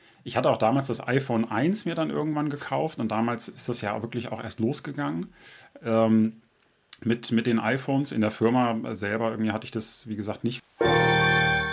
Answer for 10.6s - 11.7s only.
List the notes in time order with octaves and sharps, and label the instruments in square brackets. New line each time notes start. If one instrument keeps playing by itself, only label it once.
[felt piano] D#1 F4 [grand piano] A#4 [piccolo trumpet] G5 [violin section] C#6 A6 C#7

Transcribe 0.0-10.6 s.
ich hatte auch damals das iPhone 1 mir dann irgendwann gekauft und damals ist das ja wirklich auch erst losgegangen. Ähm, mit, mit den iPhones in der Firma selber irgendwie hatte ich das, wie gesagt, nicht